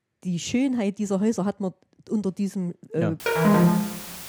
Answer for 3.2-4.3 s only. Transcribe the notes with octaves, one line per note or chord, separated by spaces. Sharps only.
A#4
E3
G#3
F3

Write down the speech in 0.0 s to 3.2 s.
die Schönheit dieser Häuser hat man unter diesem äh, ja.